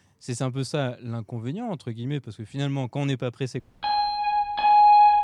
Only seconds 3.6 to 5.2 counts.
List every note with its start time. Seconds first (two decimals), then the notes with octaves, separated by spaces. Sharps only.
3.84 G#5
4.59 G#5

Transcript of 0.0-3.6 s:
c'est un peu ça l'inconvénient, entre guillemets, parce que finalement, quand on n'est pas pressé